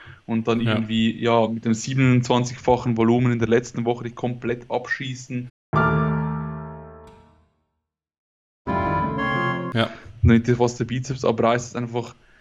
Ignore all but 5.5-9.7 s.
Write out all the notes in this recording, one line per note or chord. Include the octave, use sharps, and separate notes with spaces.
D#2 A3 D6 F6
F2 G#2 C3 G3 E4 F4
G#1 F2 D#3
C2 C#3 A3
F2 C#5 C6
C3 F3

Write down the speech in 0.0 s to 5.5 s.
und dann irgendwie ja mit dem 27-fachen Volumen in der letzten Woche dich komplett abschießen,